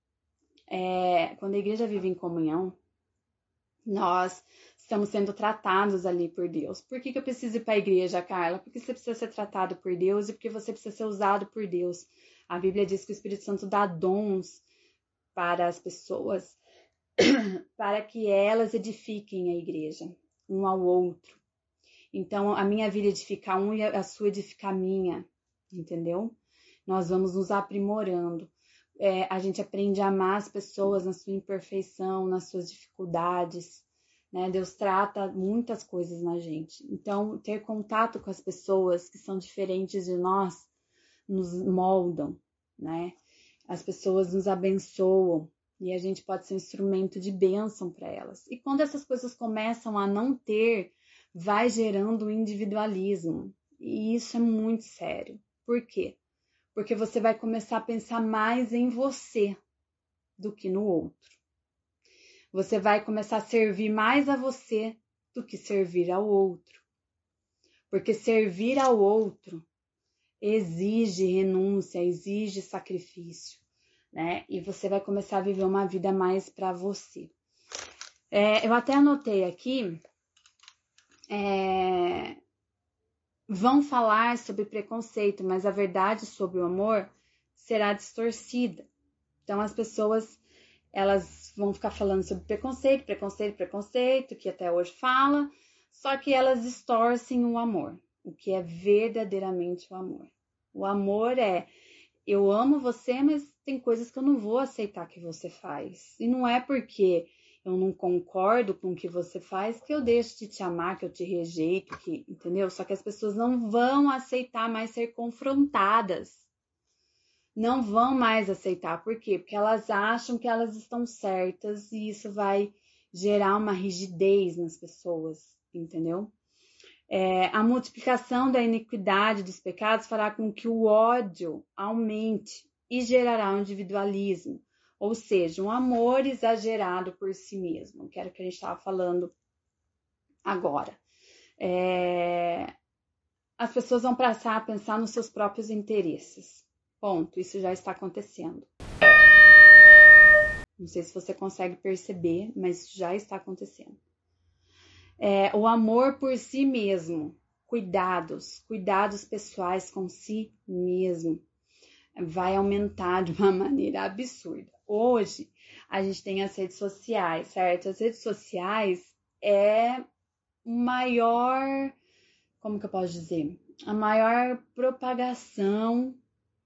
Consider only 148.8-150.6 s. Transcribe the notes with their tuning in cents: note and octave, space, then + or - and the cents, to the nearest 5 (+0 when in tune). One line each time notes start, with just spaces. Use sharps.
D#5 -35